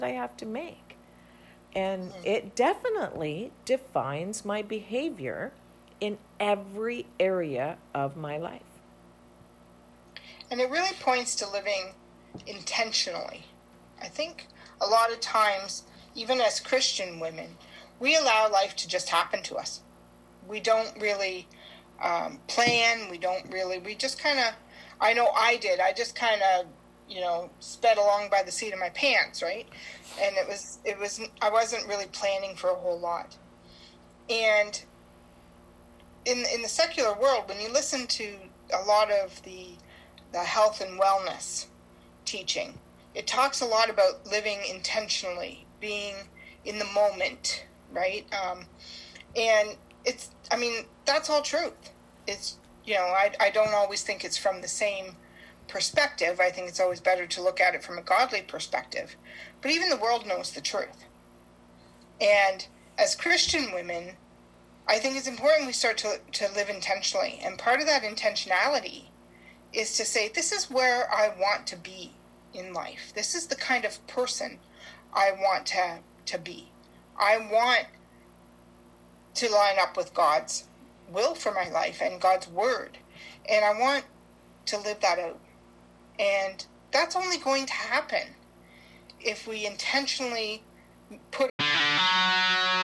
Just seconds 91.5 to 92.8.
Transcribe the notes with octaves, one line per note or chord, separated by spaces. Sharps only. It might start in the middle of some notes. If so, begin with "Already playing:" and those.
D3
E3
D3
F#3